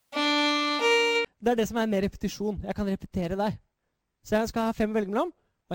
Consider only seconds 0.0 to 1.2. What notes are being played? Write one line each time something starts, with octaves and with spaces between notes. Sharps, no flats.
D4
A#4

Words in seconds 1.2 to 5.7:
Det er det som er mer repetisjon. Jeg kan repetere deg. Så jeg skal ha fem å velge mellom, og